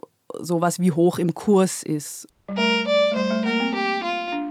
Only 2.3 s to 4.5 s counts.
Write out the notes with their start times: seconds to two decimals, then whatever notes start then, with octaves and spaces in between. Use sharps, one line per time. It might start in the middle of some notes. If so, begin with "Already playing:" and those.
2.49 G3
2.57 A3 A#4
2.87 D5
3.12 A3
3.15 G3 C5
3.31 A3
3.45 A#3 A#4
3.60 C4
3.74 G4
4.03 F4
4.32 D4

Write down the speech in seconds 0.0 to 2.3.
sowas wie hoch im Kurs ist.